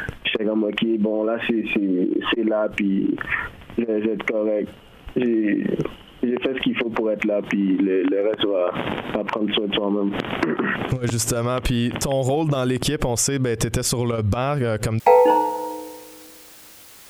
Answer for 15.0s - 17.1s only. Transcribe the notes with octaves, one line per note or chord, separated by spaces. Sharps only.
A4 B4 F5 G5 A5 A#5
D#4 C5 A#5